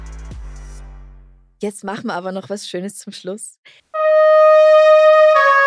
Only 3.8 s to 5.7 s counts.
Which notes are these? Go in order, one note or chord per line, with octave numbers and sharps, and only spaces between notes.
D#5
C#5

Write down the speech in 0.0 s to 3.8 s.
Jetzt machen wir aber noch was Schönes zum Schluss.